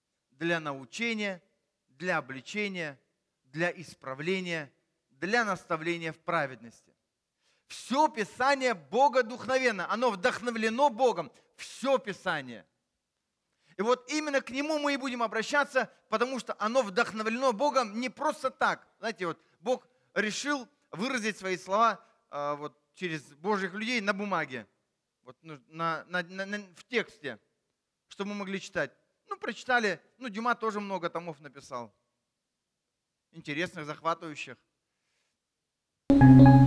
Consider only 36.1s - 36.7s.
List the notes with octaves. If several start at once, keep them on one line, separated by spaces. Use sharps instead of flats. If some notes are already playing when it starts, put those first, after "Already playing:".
Already playing: C#4
C3 G#5
C#4
G#5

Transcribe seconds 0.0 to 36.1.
для научения, для обличения, для исправления, для наставления в праведности все Писание богодухновенно, оно вдохновлено Богом. Все Писание. И вот именно к нему мы и будем обращаться, потому что оно вдохновлено Богом не просто так. Знаете, вот Бог решил выразить свои слова э, вот, через Божьих людей на бумаге, вот, ну, на, на, на, в тексте, чтобы мы могли читать. Ну, прочитали, ну, Дюма тоже много томов написал. Интересных, захватывающих.